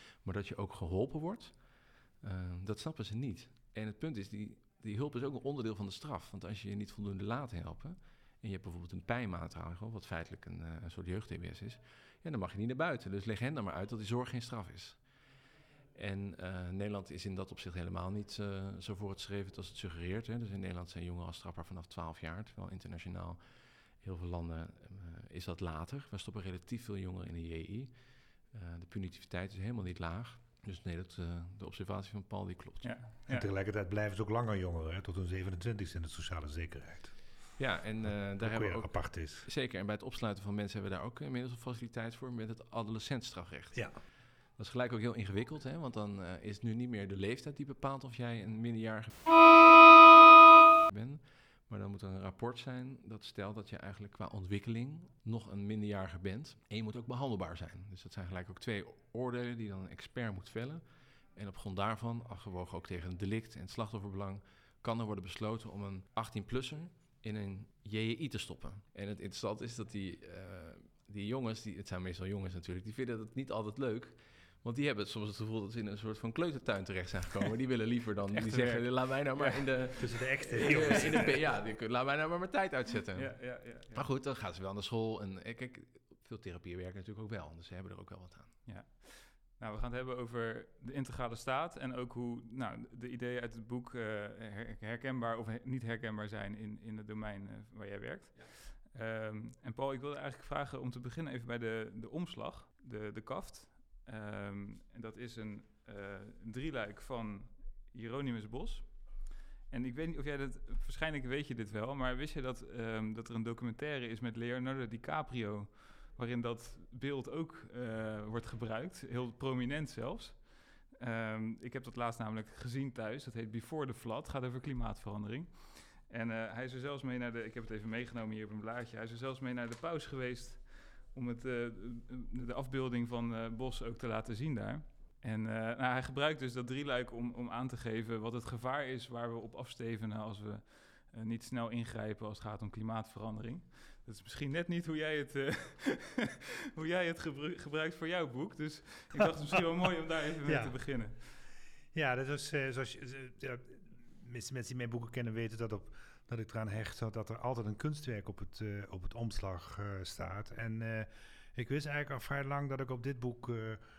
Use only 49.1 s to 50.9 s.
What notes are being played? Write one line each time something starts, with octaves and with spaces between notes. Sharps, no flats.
E4 D#6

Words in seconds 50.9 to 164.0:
bent. Maar dan moet er een rapport zijn dat stelt dat je eigenlijk qua ontwikkeling nog een minderjarige bent. En je moet ook behandelbaar zijn. Dus dat zijn gelijk ook twee oordelen die dan een expert moet vellen. En op grond daarvan, afgewogen ook tegen een delict en het slachtofferbelang, kan er worden besloten om een 18-plusser in een JEI te stoppen. En het interessante is dat die, uh, die jongens, die, het zijn meestal jongens natuurlijk, die vinden het niet altijd leuk. Want die hebben soms het gevoel dat ze in een soort van kleutertuin terecht zijn gekomen. Die willen liever dan, die zeggen, werk. laat mij nou maar ja, in de... Tussen de echte in, in de, Ja, die, laat mij nou maar mijn tijd uitzetten. Ja, ja, ja, Maar goed, dan gaan ze wel naar school. En kijk, veel therapieën werken natuurlijk ook wel. Dus ze hebben er ook wel wat aan. Ja. Nou, we gaan het hebben over de integrale staat en ook hoe nou, de ideeën uit het boek uh, herkenbaar of niet herkenbaar zijn in, in het domein uh, waar jij werkt. Ja. Um, en Paul, ik wilde eigenlijk vragen om te beginnen even bij de, de omslag, de, de kaft. Um, en dat is een uh, drieluik van Hieronymus Bos. En ik weet niet of jij dat, waarschijnlijk weet je dit wel, maar wist je dat, um, dat er een documentaire is met Leonardo DiCaprio, waarin dat beeld ook uh, wordt gebruikt, heel prominent zelfs. Um, ik heb dat laatst namelijk gezien thuis, dat heet Before the Flood, gaat over klimaatverandering. En uh, hij is er zelfs mee naar de, ik heb het even meegenomen hier op een blaadje, hij is er zelfs mee naar de paus geweest om het, uh, de afbeelding van uh, Bos ook te laten zien daar. En uh, nou, hij gebruikt dus dat drieluik om, om aan te geven wat het gevaar is waar we op afstevenen als we niet snel ingrijpen als het gaat om klimaatverandering. Dat is misschien net niet hoe jij het, hoe jij het gebru gebruikt voor jouw boek. Dus ik dacht het misschien wel mooi om daar even mee te beginnen. Ja, dat is zoals ja, mensen die mijn boeken kennen weten dat op dat ik eraan hecht dat er altijd een kunstwerk op het, uh, op het omslag uh, staat. En uh, ik wist eigenlijk al vrij lang dat ik op dit boek